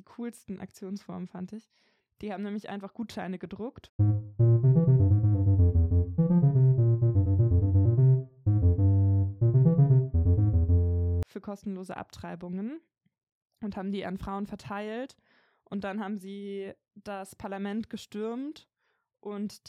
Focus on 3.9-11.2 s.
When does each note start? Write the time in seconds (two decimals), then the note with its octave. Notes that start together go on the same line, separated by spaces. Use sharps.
3.99 G#2
4.39 A#2
4.63 C3
4.75 E3
4.87 C3
4.99 G2
5.10 G#2
5.23 G#2
5.34 G2
5.46 G2
5.58 F2
5.74 E2
5.90 F2
6.18 E3
6.30 F3
6.42 C#3
6.55 C3
6.77 A#2
7.01 A#2
7.15 G2
7.26 G2
7.38 A#2
7.50 F2
7.61 G2
7.74 G2
7.85 A#2
7.97 C3
8.46 G#2
8.62 F2
8.78 G2
9.41 A#2
9.54 C3
9.65 E3
9.78 C#3
9.90 C3
10.14 E2
10.25 F2
10.37 G#2
10.52 E2
10.68 F2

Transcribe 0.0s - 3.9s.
coolsten Aktionsformen, fand ich. Die haben nämlich einfach Gutscheine gedruckt